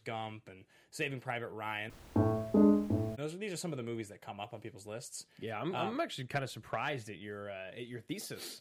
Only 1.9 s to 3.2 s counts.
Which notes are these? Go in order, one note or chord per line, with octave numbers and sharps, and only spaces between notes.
A2
G#3 D4
A2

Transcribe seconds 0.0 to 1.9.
Gump and Saving Private Ryan.